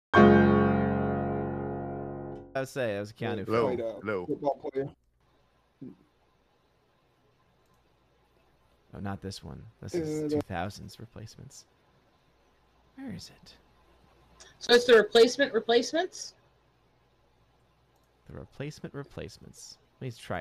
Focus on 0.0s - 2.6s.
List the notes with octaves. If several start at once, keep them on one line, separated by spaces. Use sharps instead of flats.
F#1 G#3 F4 C#6 G6